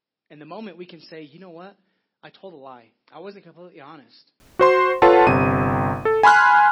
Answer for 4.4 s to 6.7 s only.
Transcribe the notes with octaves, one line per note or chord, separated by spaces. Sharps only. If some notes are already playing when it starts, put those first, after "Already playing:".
F#4 C5 C6
F4 A4 B4 C#5 F#5 A5
G1 C3 D#7
A4
G#5 B5 C6 F6 F#6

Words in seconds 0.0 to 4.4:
And the moment we can say, you know what? I told a lie. I wasn't completely honest.